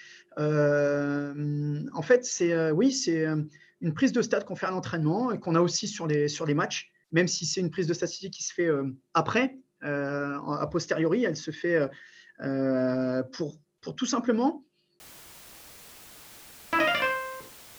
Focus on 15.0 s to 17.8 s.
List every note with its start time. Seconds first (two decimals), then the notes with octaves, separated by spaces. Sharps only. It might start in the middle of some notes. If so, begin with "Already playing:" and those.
16.73 E4
16.80 D#5
16.87 F5
16.95 D5
17.02 C5